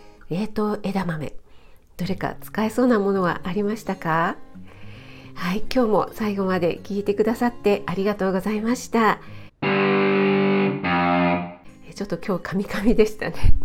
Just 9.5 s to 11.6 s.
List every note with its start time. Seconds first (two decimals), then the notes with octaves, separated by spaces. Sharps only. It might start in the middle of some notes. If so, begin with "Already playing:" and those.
9.63 D3 G3
10.84 F2